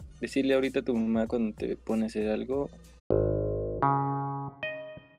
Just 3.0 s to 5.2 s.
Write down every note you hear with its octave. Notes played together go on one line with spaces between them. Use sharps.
G#1
C#3
D#5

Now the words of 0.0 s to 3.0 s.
decirle ahorita a tu mamá cuando te pone a hacer algo